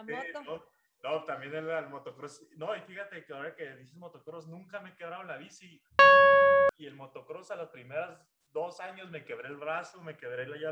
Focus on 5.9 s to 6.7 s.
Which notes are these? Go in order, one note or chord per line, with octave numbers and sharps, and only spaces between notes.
C#5